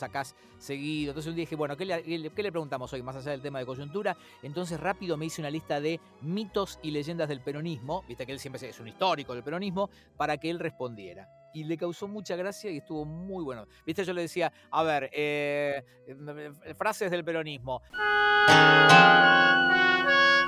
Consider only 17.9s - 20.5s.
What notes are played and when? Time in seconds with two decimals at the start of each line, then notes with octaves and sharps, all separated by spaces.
18.00 G#4 F#6
18.48 D#3 C#4 A4
18.89 F3 C4 F4
19.21 C#5
19.70 F#4
20.06 C#5